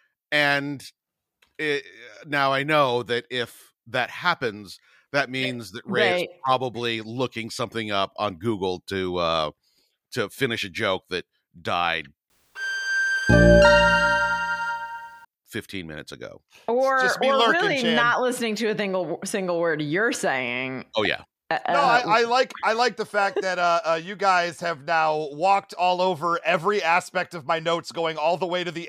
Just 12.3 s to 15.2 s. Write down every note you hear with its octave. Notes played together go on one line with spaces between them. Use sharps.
G6
A#1 D5 G#5
A#5 F6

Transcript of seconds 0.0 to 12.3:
and it, now I know that if that happens, that means that Ray is probably looking something up on Google to uh to finish a joke that died